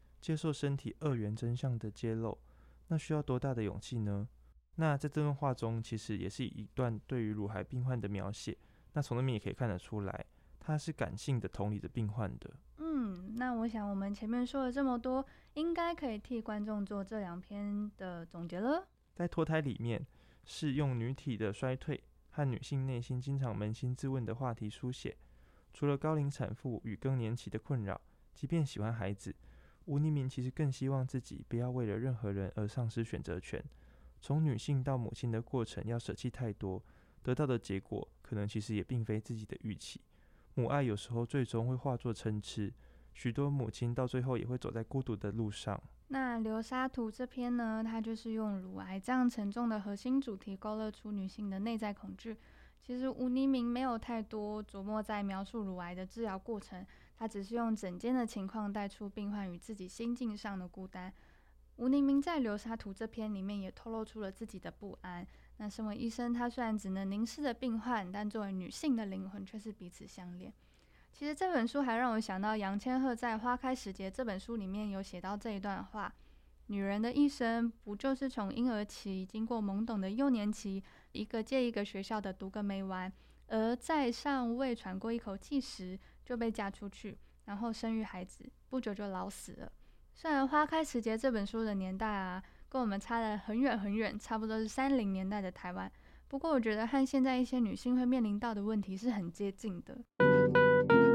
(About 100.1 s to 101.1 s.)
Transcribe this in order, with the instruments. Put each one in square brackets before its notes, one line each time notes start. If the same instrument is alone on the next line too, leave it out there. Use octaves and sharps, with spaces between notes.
[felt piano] F#2 D3 G3 B3 D4 [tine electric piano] B4
[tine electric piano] B4
[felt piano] C#3 F3 A3 C4 [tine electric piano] A#4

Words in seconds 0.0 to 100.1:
接受身体二元真相的揭露，那需要多大的勇气呢？那在这段话中，其实也是一段对于乳癌病患的描写。那从那边也可以看得出来，他是感性的同理的病患的。嗯，那我想我们前面说了这么多，应该可以替观众做这两篇的总结了。在脱胎里面，是用女体的衰退和女性内心经常扪心自问的话题书写。除了高龄产妇与更年期的困扰，即便喜欢孩子。吴黎明其实更希望自己不要为了任何人而丧失选择权。从女性到母亲的过程要舍弃太多，得到的结果可能其实也并非自己的预期。母爱有时候最终会化作嗔痴，许多母亲到最后也会走在孤独的路上。那流沙图这篇呢，它就是用乳癌这样沉重的核心主题，勾勒出女性的内在恐惧。其实吴黎明没有太多琢磨在描述乳癌的治疗过程。他只是用诊间的情况带出病患与自己心境上的孤单。吴黎明在《流沙图》这篇里面也透露出了自己的不安。那身为医生，他虽然只能凝视着病患，但作为女性的灵魂却是彼此相连。其实这本书还让我想到杨千鹤在《花开时节》这本书里面有写到这一段话：女人的一生不就是从婴儿期经过懵懂的幼年期，一个接一个学校的读个没完，而在尚未喘过一口气时，就被嫁出去，然后生育孩子，不久就老死了。虽然《花开时节》这本书的年代啊，跟我们差得很远很远，差不多是三零年代的台湾。不过，我觉得和现在一些女性会面临到的问题是很接近的。